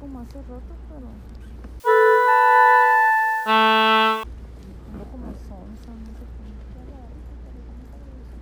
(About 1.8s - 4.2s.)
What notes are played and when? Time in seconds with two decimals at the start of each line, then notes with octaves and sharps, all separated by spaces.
1.86 A4 B4
2.28 A5
3.47 A3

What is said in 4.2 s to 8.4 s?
no como sonsa, no sé